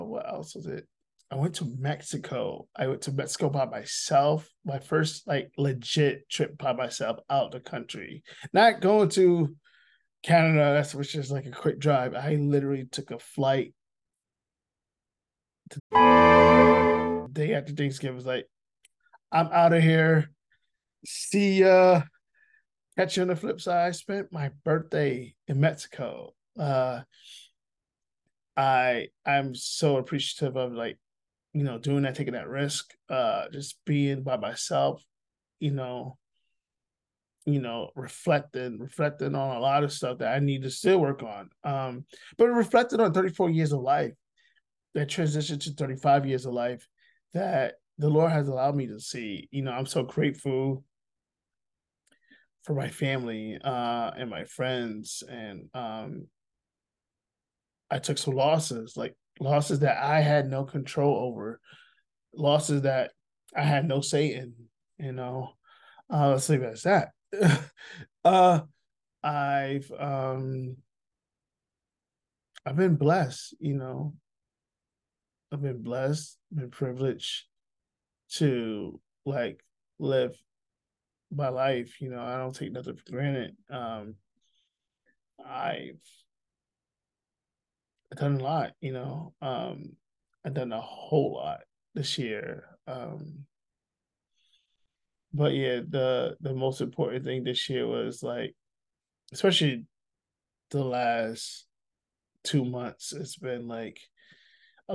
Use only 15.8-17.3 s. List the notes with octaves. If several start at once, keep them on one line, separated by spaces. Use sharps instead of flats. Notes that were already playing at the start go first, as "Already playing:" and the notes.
E2 B3 A4 C5 D5 G#5 B5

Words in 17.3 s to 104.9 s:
day after Thanksgiving. Was like, I'm out of here. See ya. Catch you on the flip side. I spent my birthday in Mexico. Uh I I'm so appreciative of like you know, doing that, taking that risk, uh, just being by myself, you know, you know, reflecting, reflecting on a lot of stuff that I need to still work on. Um, but reflecting on 34 years of life, that transition to 35 years of life that the Lord has allowed me to see. You know, I'm so grateful for my family uh and my friends and um I took some losses like losses that I had no control over, losses that I had no say in. You know, uh, let's leave it as that. uh, I've um, I've been blessed. You know, I've been blessed, been privileged to like live my life. You know, I don't take nothing for granted. Um, I've I've done a lot, you know. Um, I've done a whole lot this year. Um, but yeah, the the most important thing this year was like, especially the last two months, it's been like a